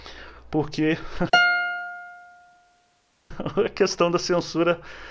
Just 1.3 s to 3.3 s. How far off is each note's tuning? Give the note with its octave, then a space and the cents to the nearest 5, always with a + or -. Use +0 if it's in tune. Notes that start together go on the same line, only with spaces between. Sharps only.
F5 +25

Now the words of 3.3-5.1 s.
a questão da censura